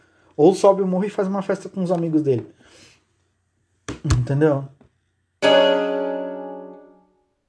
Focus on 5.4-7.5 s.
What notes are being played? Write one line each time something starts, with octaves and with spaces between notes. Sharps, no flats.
F#3 C#4 D4 G#4 D#5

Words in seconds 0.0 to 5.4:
Ou sobe o morro e faz uma festa com os amigos dele. Entendeu?